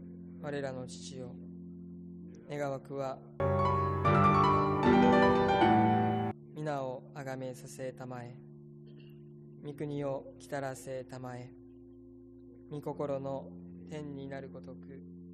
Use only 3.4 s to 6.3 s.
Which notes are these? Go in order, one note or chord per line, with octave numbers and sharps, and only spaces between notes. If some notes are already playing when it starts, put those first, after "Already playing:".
Already playing: F#2 C#3 G3 C#5
C#6
B5
G2 D3 G3 D6
E6
D6
C#6
B5
E2 B2 G3 A5
G5
B4
D5
B5
A5
G5
A2 E3 G3 F#5